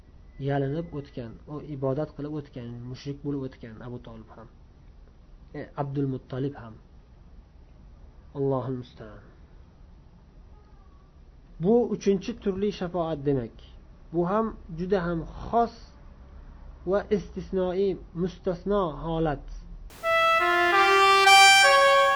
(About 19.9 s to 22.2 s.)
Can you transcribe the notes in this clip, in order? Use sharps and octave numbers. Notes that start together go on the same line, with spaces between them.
E5
F4
G4
G5
C#5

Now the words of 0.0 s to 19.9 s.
yalinib o'tgan u ibodat qilib o'tgan mushrik bo'lib o'tgan abu tolib ham. E, abdul muttolib ham. Allohu mustaan. Bu uchinchi turli shafoat demak. Bu ham juda ham xos va istisnoiy mustasno holat.